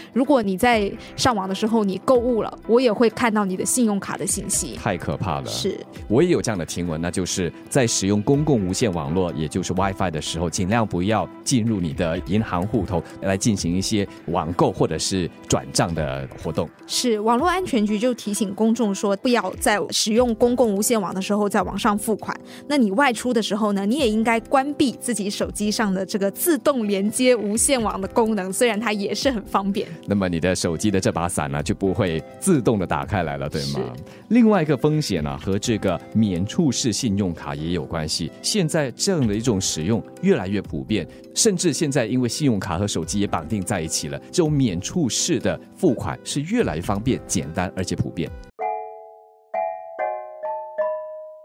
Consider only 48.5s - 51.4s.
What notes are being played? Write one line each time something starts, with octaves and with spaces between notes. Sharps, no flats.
A4 E5 F#5 G#5
E5 F#5 G#5
F#4 C#5 D#5 F#5 G#5
D#5 A5
D#5 B5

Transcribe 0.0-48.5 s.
如果你在上网的时候你购物了，我也会看到你的信用卡的信息。太可怕了！是，我也有这样的听闻，那就是在使用公共无线网络，也就是 WiFi 的时候，尽量不要进入你的银行户头来进行一些网购或者是转账的活动。是，网络安全局就提醒公众说，不要在使用公共无线网的时候在网上付款。那你外出的时候呢，你也应该关闭自己手机上的这个自动连接无线网的功能，虽然它也是很方便。那么你的手机的这把伞呢，就不会自动的打开来了，对吗？另外一个风险呢，和这个免触式信用卡也有关系。现在这样的一种使用越来越普遍，甚至现在因为信用卡和手机也绑定在一起了，这种免触式的付款是越来越方便、简单而且普遍。